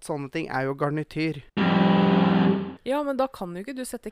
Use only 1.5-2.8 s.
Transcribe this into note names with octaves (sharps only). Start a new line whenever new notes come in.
F2 G3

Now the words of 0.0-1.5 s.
sånne ting er jo garnityr.